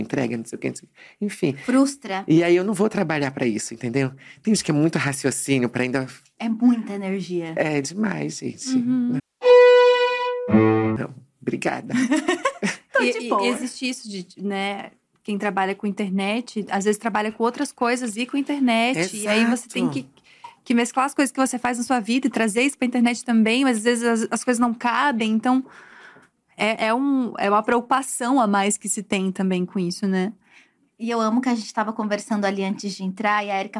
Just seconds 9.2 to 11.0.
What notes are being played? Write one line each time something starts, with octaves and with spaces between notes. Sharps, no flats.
B4
A2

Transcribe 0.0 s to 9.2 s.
entrega, não sei o que, não sei o que. Enfim. Frustra. E aí eu não vou trabalhar pra isso, entendeu? Tem gente que é muito raciocínio pra ainda. É muita energia. É demais, gente. Uhum.